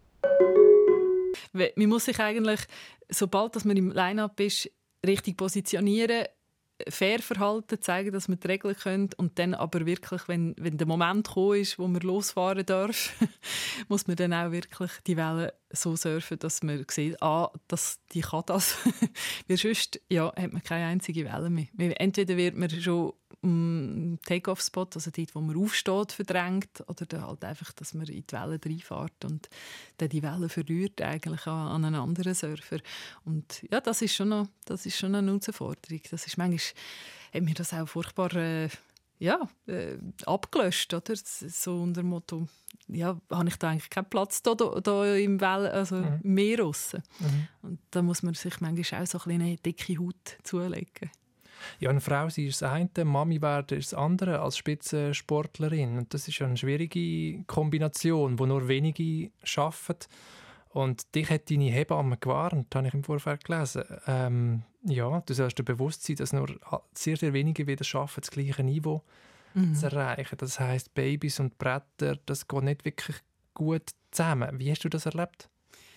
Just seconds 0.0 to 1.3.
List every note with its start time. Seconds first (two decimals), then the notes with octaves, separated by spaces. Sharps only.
0.24 C#5
0.40 F#4
0.56 G#4
0.88 F#4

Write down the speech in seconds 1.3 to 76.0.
man muss sich eigentlich, sobald dass man im Line-Up ist, richtig positionieren, fair verhalten, zeigen, dass wir die Regeln können und dann aber wirklich, wenn, wenn der Moment gekommen ist, wo man losfahren darf, muss man dann auch wirklich die Wellen so surfen, dass man sieht, ah, das, die kann das. Weil sonst ja, hat man keine einzige Welle mehr. Entweder wird man schon im Take-off-Spot, also dort, wo man aufsteht, verdrängt, oder dann halt einfach, dass man in die Wellen reinfährt und dann die Wellen verliert eigentlich an, einen anderen Surfer. Und ja, das ist schon, noch, das ist schon eine Herausforderung. Das ist manchmal, hat mir das auch furchtbar... Äh, ja, äh, abgelöscht, oder? So unter dem Motto, ja, habe ich da eigentlich keinen Platz da, da, da im Well, also mhm. Meer Mhm. Und da muss man sich manchmal auch so ein eine dicke Haut zulegen. Ja, eine Frau sie ist das eine, Mami werden ist das andere als Spitzensportlerin. Und das ist ja eine schwierige Kombination, wo nur wenige arbeiten. Und dich hat deine Hebamme gewarnt, habe ich im Vorfeld gelesen. Ähm, ja, du sollst dir bewusst sein, dass nur sehr, sehr wenige wieder schaffen, das gleiche Niveau mhm. zu erreichen. Das heißt, Babys und Bretter, das geht nicht wirklich gut zusammen. Wie hast du das erlebt?